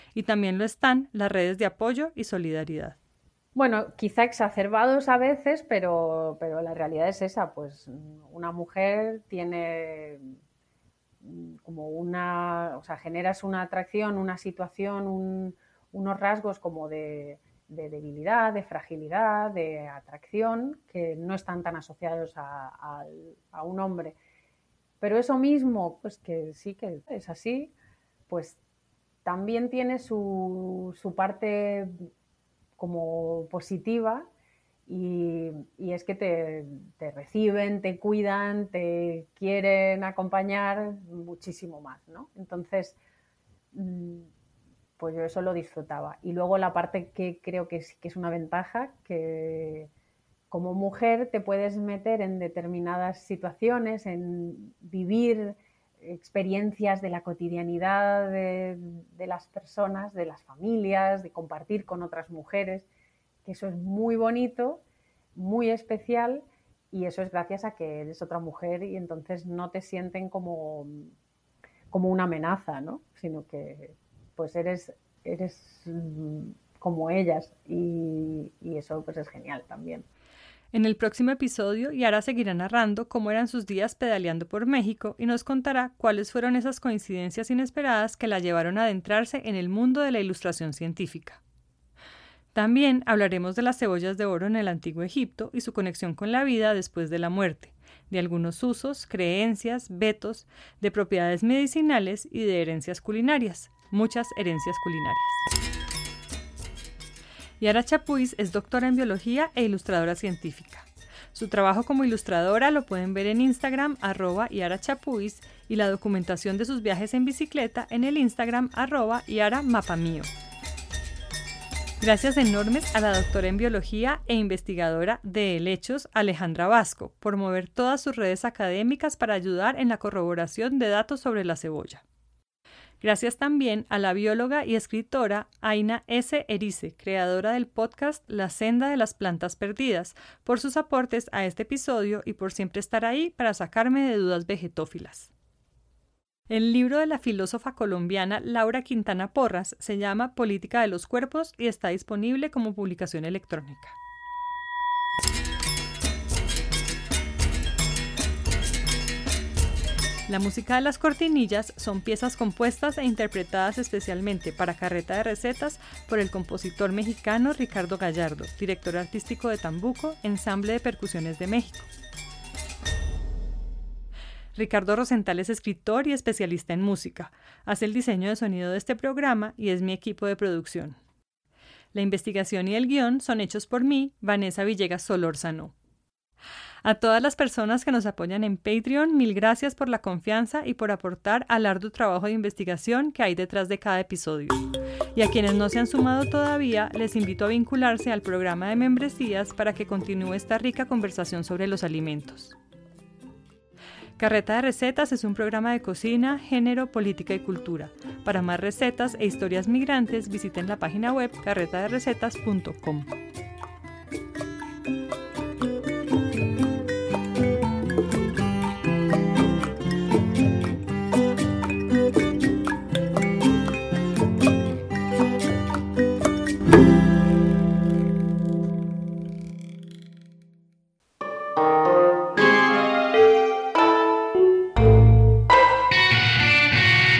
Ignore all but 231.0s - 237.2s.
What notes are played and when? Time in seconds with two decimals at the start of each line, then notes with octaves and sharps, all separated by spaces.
231.21 D5
231.57 D#3
231.85 F3
232.37 G#3 C4 G4 G#4 C6 C#6 G#6
232.72 D#5 F5
233.14 A4 G5
233.75 E4 A4
234.35 F#4
234.76 A#1 A2 A#3 A4
235.50 C5 A#5 B5
235.92 F#4
236.11 A#2 F#5
236.40 D4 D5
236.73 A#2 F#4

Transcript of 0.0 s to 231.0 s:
y también lo están las redes de apoyo y solidaridad. Bueno, quizá exacerbados a veces, pero, pero la realidad es esa, pues una mujer tiene como una, o sea, generas una atracción, una situación, unos rasgos como de de debilidad, de fragilidad, de atracción, que no están tan asociados a, un hombre. Pero eso mismo, pues que sí que es así, pues también tiene su, parte como positiva y, es que te, te, reciben, te cuidan, te quieren acompañar muchísimo más, ¿no? Entonces, mm, pues yo eso lo disfrutaba. Y luego la parte que creo que es, que es una ventaja, que como mujer te puedes meter en determinadas situaciones, en vivir experiencias de la cotidianidad de, las personas, de las familias, de compartir con otras mujeres, que eso es muy bonito, muy especial y eso es gracias a que eres otra mujer y entonces no te sienten como, como una amenaza, ¿no? sino que pues eres, eres mm, como ellas y, y eso pues es genial también. En el próximo episodio, Yara seguirá narrando cómo eran sus días pedaleando por México y nos contará cuáles fueron esas coincidencias inesperadas que la llevaron a adentrarse en el mundo de la ilustración científica. También hablaremos de las cebollas de oro en el antiguo Egipto y su conexión con la vida después de la muerte, de algunos usos, creencias, vetos, de propiedades medicinales y de herencias culinarias, muchas herencias culinarias. Yara Chapuis es doctora en biología e ilustradora científica. Su trabajo como ilustradora lo pueden ver en Instagram arroba Yara Chapuis y la documentación de sus viajes en bicicleta en el Instagram arroba Yara Mapamío. Gracias enormes a la doctora en biología e investigadora de helechos Alejandra Vasco por mover todas sus redes académicas para ayudar en la corroboración de datos sobre la cebolla. Gracias también a la bióloga y escritora Aina S. Erice, creadora del podcast La senda de las plantas perdidas, por sus aportes a este episodio y por siempre estar ahí para sacarme de dudas vegetófilas. El libro de la filósofa colombiana Laura Quintana Porras se llama Política de los Cuerpos y está disponible como publicación electrónica. La música de las cortinillas son piezas compuestas e interpretadas especialmente para carreta de recetas por el compositor mexicano Ricardo Gallardo, director artístico de Tambuco, ensamble de percusiones de México. Ricardo Rosenthal es escritor y especialista en música. Hace el diseño de sonido de este programa y es mi equipo de producción. La investigación y el guion son hechos por mí, Vanessa Villegas Solórzano. A todas las personas que nos apoyan en Patreon, mil gracias por la confianza y por aportar al arduo trabajo de investigación que hay detrás de cada episodio. Y a quienes no se han sumado todavía, les invito a vincularse al programa de membresías para que continúe esta rica conversación sobre los alimentos. Carreta de Recetas es un programa de cocina, género, política y cultura. Para más recetas e historias migrantes, visiten la página web carretaderecetas.com.